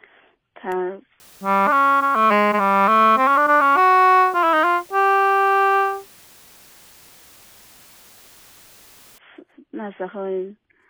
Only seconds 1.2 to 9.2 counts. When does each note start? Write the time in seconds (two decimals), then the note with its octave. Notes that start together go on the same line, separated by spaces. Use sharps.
1.44 G3
1.67 D4
1.71 C#4
2.02 C#4
2.15 A3
2.31 G#3
2.53 G#3
2.59 G3
2.88 A3
3.17 C4
3.27 C#4
3.37 D4
3.47 D4
3.61 C#4
3.76 F#4
4.34 F4
4.43 E4
4.53 D#4
4.64 F4
4.93 G4